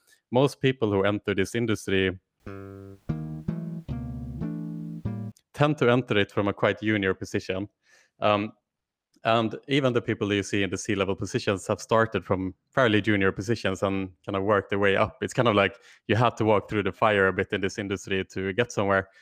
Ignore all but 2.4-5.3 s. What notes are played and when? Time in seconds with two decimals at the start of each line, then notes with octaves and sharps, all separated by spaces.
2.46 G2
3.09 D2 D#3 A#3
3.48 E3 F#3 G#3 A3
3.88 C#2 B2 A#3
4.41 E3 A3 A#3 D4
5.05 A2 G3 A#3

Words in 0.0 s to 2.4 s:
most people who enter this industry